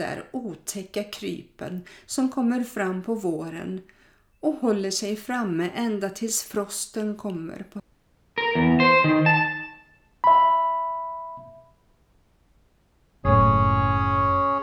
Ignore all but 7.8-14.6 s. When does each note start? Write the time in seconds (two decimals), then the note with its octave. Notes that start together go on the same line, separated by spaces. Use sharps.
8.38 A#4
8.55 E2
8.80 C5
9.04 D#3
9.26 A5
10.24 E5 B5
13.25 F#1 A2 C#4 G#4 C#5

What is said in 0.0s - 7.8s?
där otäcka krypen som kommer fram på våren och håller sig framme ända tills frosten kommer på